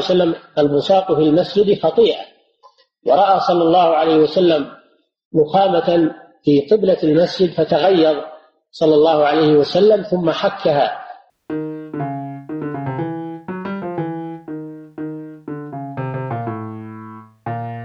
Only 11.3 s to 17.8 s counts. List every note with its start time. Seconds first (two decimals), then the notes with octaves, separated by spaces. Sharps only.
11.50 D#3
11.94 D3
12.00 C#3
12.49 D#3
12.62 D3
12.74 C#3
12.86 C3
12.98 E3
13.48 F#3
13.65 G3
13.82 F3
13.98 E3
14.48 D#3
14.98 D#3
15.48 D3
15.72 C#3
15.97 C3
16.14 C3
16.31 A#2
16.47 A2
17.46 A#2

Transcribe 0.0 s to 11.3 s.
وسلم البصاق في المسجد خطيئة. ورأى صلى الله عليه وسلم نخامة في قبلة المسجد فتغير صلى الله عليه وسلم ثم حكها